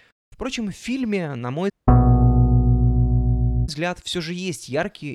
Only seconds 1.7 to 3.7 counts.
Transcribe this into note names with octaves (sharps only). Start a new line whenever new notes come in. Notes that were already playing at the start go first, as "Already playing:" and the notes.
A#1 B2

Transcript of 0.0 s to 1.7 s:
Впрочем, в фильме, на мой